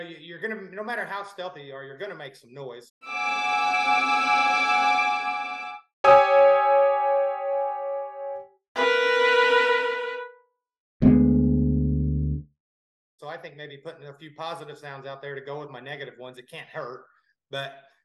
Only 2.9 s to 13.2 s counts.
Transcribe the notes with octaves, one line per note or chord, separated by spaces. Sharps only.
F#5 G#5 D6 E6
G4 C#5 G#5 D#6 E6
A#4 B4
D2 G#3 B3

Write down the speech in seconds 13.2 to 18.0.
So I think maybe putting a few positive sounds out there to go with my negative ones, it can't hurt. But